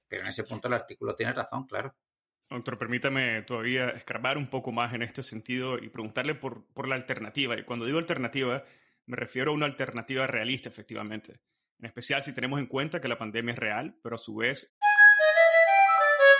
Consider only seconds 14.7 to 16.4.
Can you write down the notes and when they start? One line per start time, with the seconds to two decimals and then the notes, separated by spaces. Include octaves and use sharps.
14.82 G#5
14.97 G#6
15.19 D#5
15.35 E5
15.51 E5
15.67 G5
15.88 E6
15.99 D5
16.18 C#5